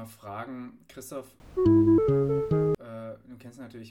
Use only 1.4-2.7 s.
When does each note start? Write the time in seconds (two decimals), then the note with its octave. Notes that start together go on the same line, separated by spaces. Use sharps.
1.57 F#4
1.65 G#2 E4
1.86 E4
1.98 A4
2.08 C#3 G#4
2.29 A4
2.51 D#3 G#4